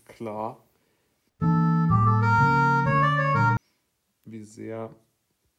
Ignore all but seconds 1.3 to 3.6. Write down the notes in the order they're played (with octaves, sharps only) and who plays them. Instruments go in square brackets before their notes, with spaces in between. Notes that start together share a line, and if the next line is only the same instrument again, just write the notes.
[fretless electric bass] E3 A#3 D4 [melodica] A4
[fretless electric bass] A2 G3 A#3 [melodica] G4
[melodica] A4
A#4
[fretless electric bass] C#3 F3 A#3 C#4
[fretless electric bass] D3 A3 C#4 [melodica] C#5
[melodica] D5
C#5
[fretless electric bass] A#2 G3 D4 [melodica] A#4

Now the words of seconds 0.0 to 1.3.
klar,